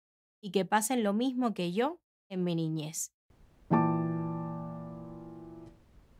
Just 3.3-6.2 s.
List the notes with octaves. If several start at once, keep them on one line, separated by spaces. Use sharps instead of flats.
A#2 E3 G5 A5 D6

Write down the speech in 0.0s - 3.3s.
y que pasen lo mismo que yo en mi niñez.